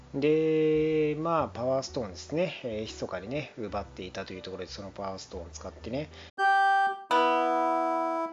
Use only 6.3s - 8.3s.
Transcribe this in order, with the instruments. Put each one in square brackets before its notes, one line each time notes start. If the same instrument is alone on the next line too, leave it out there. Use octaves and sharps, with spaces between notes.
[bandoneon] G4 G6
[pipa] B3 [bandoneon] E4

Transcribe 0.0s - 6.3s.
で、まあ、パワーストーンですね、えー、密かにね、奪っていたというところで、そのパワーストーンを使ってね、